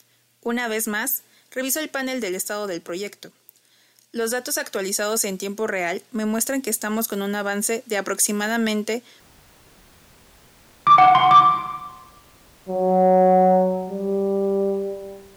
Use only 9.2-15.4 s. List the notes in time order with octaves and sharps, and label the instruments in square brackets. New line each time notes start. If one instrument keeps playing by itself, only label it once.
[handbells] D6
F#5
C6
D6
[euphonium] F#3
G3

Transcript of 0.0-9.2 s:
Una vez más, reviso el panel del estado del proyecto. Los datos actualizados en tiempo real me muestran que estamos con un avance de aproximadamente